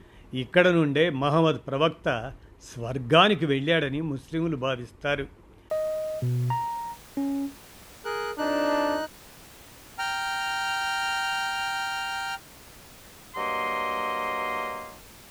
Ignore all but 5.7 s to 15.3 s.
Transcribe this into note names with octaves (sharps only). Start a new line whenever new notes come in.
D#5
B2
A#5
C#4
G#4 A#4 F#6
F2 D4 D#4 F#6
G5 A#5 F6
G2 F#3 A#3 D#5 C6